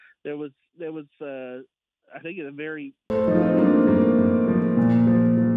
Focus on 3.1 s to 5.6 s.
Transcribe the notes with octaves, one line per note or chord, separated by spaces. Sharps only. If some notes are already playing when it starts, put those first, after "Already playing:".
Already playing: A2 A4 C5
F3 D#4
F4
C4 D#4
F3 A#3 D4
A2 A#3
A2
F3
A#2
F3
F3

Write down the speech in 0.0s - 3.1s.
there was there was uh, I think in a very